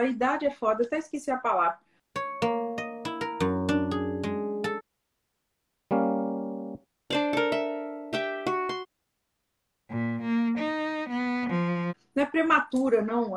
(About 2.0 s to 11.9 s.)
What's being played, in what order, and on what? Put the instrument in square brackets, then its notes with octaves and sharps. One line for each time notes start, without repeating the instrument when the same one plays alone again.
[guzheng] C#5
A#3
D#5
E4
A#4
F#2
D4
G#4
G#3
A4
[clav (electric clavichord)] G3 A#3 C#4 F5
[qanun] D4 C5 D5
A4 A#4
E5
G4 E5 G5
F#4
C6
[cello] A#2
A#3
D#4
B3
F3